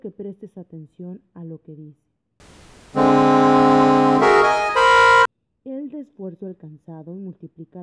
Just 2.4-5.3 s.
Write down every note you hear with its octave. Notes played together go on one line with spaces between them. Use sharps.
D3 G#3 C4
F#4 G#4 A#4 E5
D#5 G#5
A#4 C5 B5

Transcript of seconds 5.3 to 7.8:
Él de esfuerzo alcanzado multiplica